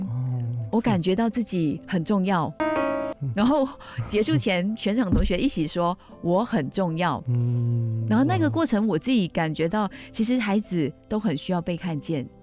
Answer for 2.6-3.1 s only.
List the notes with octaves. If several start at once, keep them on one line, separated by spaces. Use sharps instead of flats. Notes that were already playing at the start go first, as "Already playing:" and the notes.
Already playing: D#4 E4
C#4